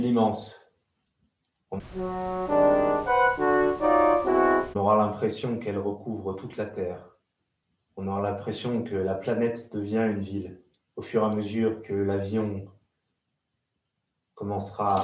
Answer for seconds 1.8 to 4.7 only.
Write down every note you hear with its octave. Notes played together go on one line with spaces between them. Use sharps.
F#3
G#1 D#3 G3 G#3 D4
B4 C5 F#5
D3 F#4
D#4 F4 F#4 C#5 D5
B2 G#3 C4 E4 F#4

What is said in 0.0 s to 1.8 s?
immense. On